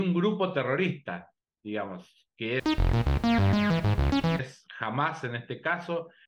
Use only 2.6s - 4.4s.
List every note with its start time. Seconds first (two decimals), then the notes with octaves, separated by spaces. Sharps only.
2.66 D#4
2.78 F1
2.93 A#2
3.06 C#2
3.24 A#3
3.38 G2
3.53 G#3
3.70 E3
3.84 G#2
3.98 C#2
4.12 C#4
4.24 E3